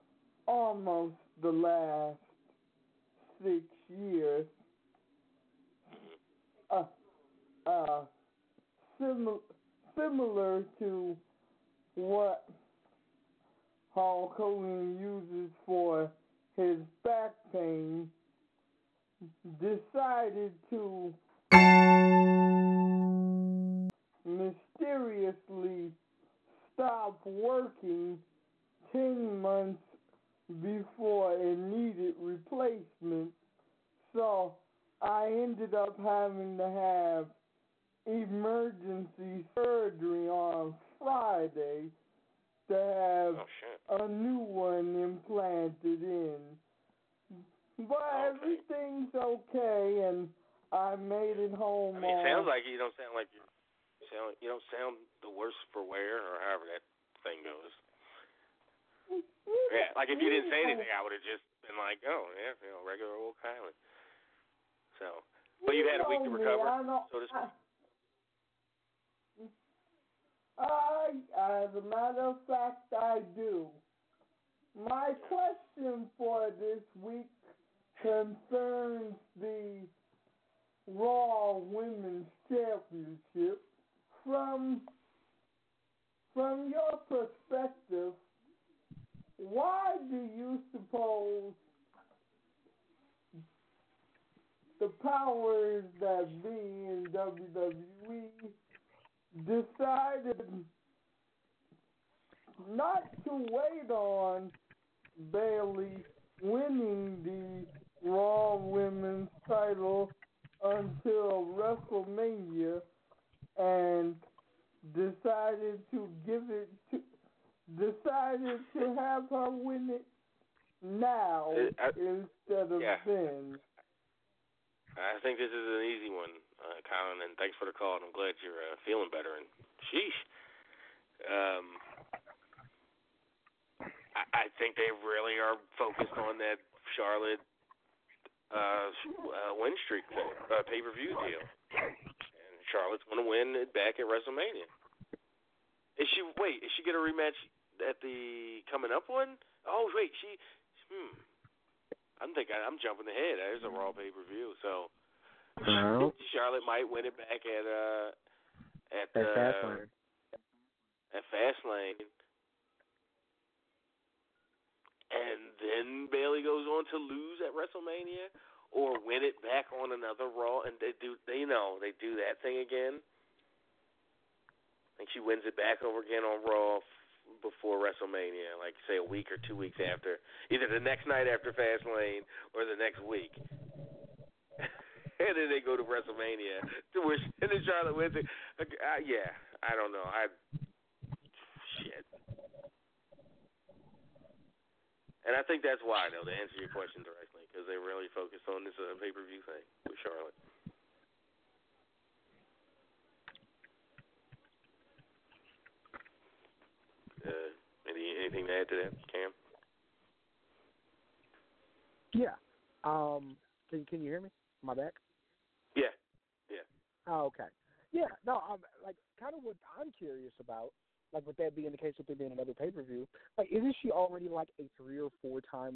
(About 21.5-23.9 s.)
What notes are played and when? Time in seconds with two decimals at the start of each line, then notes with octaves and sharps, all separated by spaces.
21.52 F#3 A5 C7 C#7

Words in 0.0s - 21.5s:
almost the last six years. Uh, uh, similar similar to what Hulk Hogan uses for his back pain, decided to